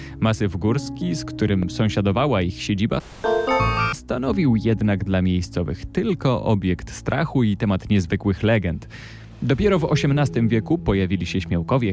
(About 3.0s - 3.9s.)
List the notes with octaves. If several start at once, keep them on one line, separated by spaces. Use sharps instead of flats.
A3 A#3 F4 G6
C4 A4 D#6 C#7
A1 C#6
D6 F6 D7